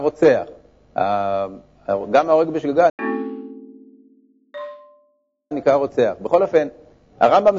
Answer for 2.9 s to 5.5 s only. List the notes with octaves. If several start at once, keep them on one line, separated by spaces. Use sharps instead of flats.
A3 C4 C#4 E4 F#4 A4
D5 C6